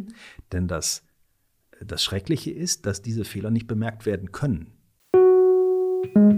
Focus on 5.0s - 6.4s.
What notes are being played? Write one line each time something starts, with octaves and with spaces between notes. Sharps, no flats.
F#4
G#3